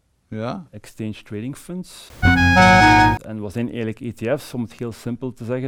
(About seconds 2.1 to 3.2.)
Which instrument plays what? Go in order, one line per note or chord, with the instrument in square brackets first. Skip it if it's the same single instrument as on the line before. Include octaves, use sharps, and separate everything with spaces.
[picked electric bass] F#1 F2 C4 [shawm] F#5
[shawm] G#5
[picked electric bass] G#1 A#2 [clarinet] F#3 [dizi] F#5
[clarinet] D#4